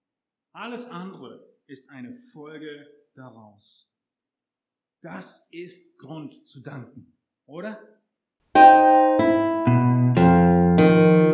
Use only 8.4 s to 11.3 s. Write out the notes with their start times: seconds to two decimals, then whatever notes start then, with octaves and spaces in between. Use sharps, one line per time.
8.55 D#4 C5 G5
9.19 E4
9.67 B2
10.17 F2 F3
10.78 D#3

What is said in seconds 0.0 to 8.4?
Alles andere ist eine Folge daraus. Das ist Grund zu danken, oder?